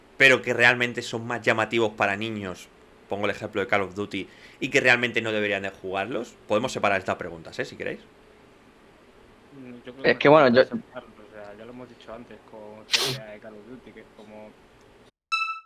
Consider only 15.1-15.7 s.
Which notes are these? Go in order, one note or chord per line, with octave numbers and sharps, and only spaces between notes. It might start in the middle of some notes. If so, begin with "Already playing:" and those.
E6